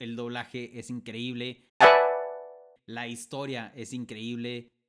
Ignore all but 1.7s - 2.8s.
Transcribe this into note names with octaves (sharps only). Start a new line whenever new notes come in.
B4 D5 E5 F#5 G#5 A5